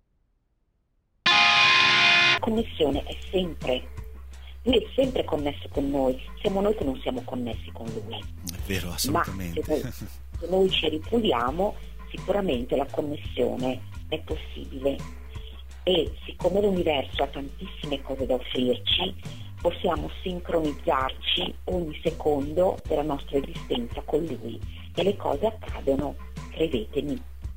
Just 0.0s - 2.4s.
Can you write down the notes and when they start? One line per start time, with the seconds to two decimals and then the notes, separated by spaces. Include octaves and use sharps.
1.27 F4 G#4